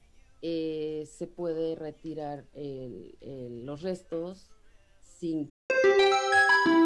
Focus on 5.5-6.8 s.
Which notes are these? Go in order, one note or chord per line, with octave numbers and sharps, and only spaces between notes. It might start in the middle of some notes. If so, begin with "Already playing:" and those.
C5
G4
G5
E6
G#6
B5
E4